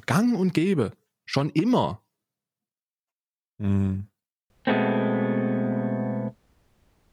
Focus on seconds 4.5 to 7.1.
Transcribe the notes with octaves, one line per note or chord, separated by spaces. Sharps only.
B2 G#3 A3 B3 C4